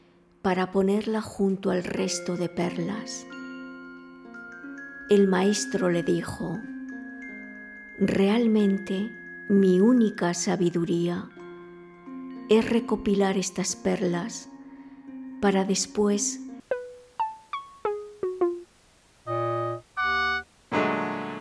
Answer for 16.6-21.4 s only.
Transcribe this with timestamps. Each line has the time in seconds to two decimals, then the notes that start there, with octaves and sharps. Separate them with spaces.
16.71 B4
17.20 A5
17.53 C#6
17.85 G#4
18.23 F#4
18.41 F4
19.28 A#2 D#5
19.97 D#2 F#5 D6
20.72 A#2 D3 F#3 G#3 A3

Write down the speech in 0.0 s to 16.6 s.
para ponerla junto al resto de perlas. El maestro le dijo, realmente mi única sabiduría es recopilar estas perlas para después